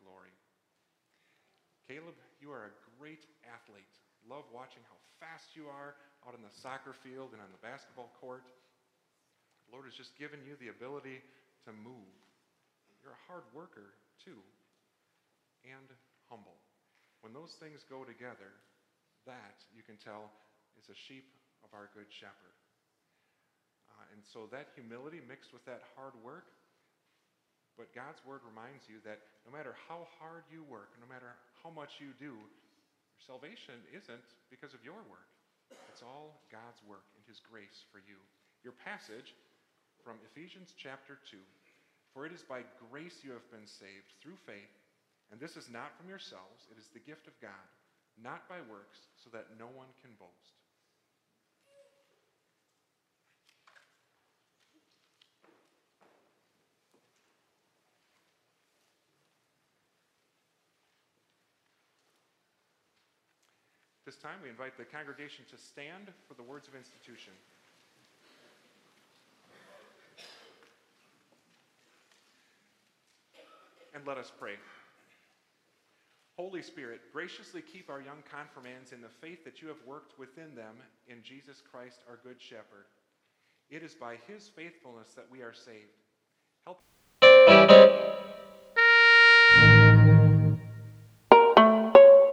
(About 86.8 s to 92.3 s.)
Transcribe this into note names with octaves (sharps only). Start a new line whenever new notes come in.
C4 D5
E3 G3 C#4 E4 G4
G3 G#3 C4 C#4 C#5
A#4
A1 D#3
A#4
A3
C#5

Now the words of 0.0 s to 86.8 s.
glory. Caleb, you are a great athlete. Love watching how fast you are out on the soccer field and on the basketball court. The Lord has just given you the ability to move. You're a hard worker, too, and humble. When those things go together, that, you can tell, is a sheep of our good shepherd. Uh, and so that humility mixed with that hard work, but God's word reminds you that no matter how hard you work, no matter how much you do, your salvation isn't because of your work. It's all God's work and His grace for you. Your passage from Ephesians chapter 2 For it is by grace you have been saved through faith, and this is not from yourselves, it is the gift of God, not by works, so that no one can boast. This time, we invite the congregation to stand for the words of institution. And let us pray. Holy Spirit, graciously keep our young confirmands in the faith that you have worked within them in Jesus Christ, our Good Shepherd. It is by his faithfulness that we are saved. Help